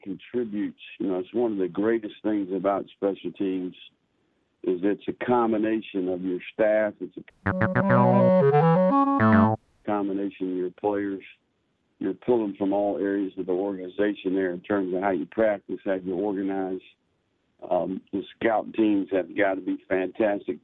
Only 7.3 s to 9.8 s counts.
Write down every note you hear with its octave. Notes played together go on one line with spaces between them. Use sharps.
G2 F#3
A2
B2 F#3
G3
B2 F#3
G3
F#3
G3
F#3
C#3
D3
E3
F#3
C#4
C#4
A2 A3
G2
A2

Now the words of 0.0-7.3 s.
contributes. You know, it's one of the greatest things about special teams is it's a combination of your staff, it's a